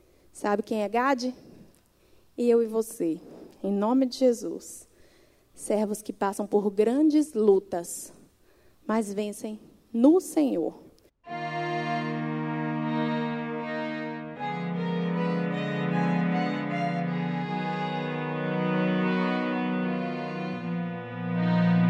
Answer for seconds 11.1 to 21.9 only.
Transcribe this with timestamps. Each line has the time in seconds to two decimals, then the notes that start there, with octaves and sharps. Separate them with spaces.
11.28 D#3 A#3 F4
12.83 D#4
13.60 D#4
14.38 D3 F3 G#3 B3 G#4
14.76 A#4
15.15 B4
15.54 D#5
15.92 G#5
16.32 F#5
16.70 F5
17.09 G#4
17.48 D#3 F#3 B3
19.03 F#4
19.81 F4
20.58 A#2 F3 B3
21.36 D#4